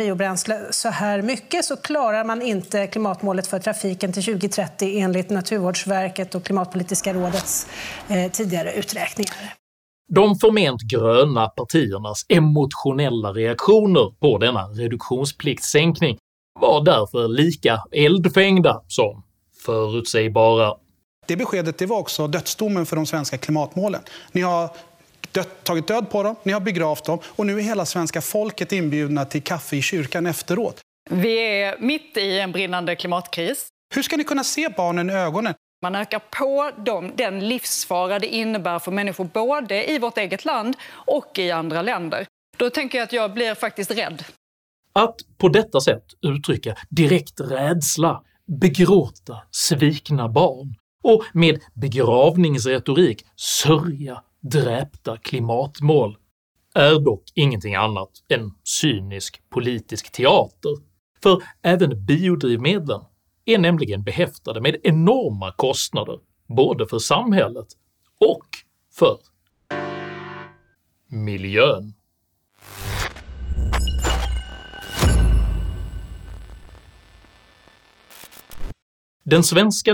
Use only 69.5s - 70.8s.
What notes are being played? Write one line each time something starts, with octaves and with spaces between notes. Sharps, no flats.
G2 D3 F4 F#4 D5 G6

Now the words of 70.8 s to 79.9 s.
miljön. Den svenska